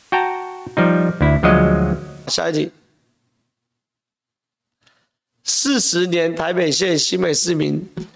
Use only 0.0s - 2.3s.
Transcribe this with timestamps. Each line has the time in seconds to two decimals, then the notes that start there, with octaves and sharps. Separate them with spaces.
0.12 F#4 G5 A5 A#5
0.77 F3 G3 D#4
1.21 D2 E4
1.43 D2 F3 F#3 G#3 D#5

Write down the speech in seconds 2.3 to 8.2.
下一题。四十年台北县新北市民，